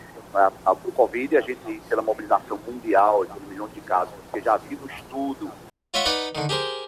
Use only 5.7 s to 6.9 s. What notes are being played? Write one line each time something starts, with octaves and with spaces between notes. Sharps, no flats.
F4 C#5 D#5 E5 F#5 B5
D#4 B4 D5 F#5 A#5 B5
D3 D#3
G4 G#4 A#4 C5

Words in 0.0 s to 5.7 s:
Para o Covid, a gente, pela mobilização mundial, um milhão de casos, porque já havia um estudo